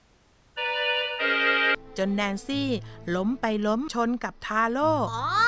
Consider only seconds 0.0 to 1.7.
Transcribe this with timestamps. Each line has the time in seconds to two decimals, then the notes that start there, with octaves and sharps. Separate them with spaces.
0.57 B4 D5 A#5
1.19 C#4 G#4 A#4 C5 D#5